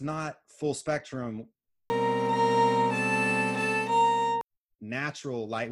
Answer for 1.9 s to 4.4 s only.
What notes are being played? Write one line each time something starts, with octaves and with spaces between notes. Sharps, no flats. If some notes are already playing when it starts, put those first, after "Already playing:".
Already playing: B2 G3 C4 A#4 A#5
A#4 A#5
A4 A5
A4 A5
A#4 A#5